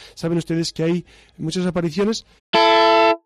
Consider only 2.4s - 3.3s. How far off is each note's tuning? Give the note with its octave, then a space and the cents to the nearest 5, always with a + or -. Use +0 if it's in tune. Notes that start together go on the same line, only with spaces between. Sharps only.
E4 +30 A4 +0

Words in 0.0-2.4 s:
Saben ustedes que hay muchas apariciones